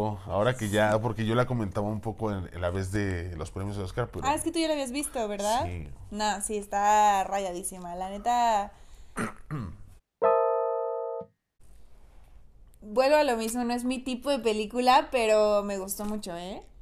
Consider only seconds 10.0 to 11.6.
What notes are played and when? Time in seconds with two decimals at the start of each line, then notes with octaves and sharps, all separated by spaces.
10.22 A#4 C5 E5 A5 D#6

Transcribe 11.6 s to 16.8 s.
Vuelvo a lo mismo, no es mi tipo de película, pero me gustó mucho, ¿eh?